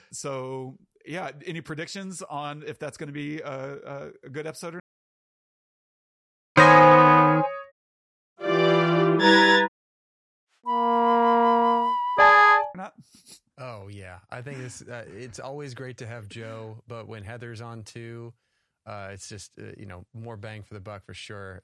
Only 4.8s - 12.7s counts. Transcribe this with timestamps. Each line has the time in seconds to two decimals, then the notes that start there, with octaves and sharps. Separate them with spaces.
6.57 D#3 B3 C5 C#5 G#5 D#6 A#6
8.43 E3 F4 G4 D5
9.20 G3 E4 B4 A#5 G#6 A6
10.66 A#3 B5
12.18 G#4 D5 G#5 A5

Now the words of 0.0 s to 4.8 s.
So, yeah, any predictions on if that's going to be a, a, good episode or